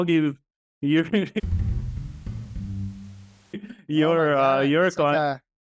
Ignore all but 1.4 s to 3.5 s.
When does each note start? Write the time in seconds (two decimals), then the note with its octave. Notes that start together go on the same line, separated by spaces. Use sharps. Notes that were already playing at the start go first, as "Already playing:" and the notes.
1.43 E2
1.52 G2
1.59 A2
1.68 B2
1.97 D3
2.26 A2
2.56 G2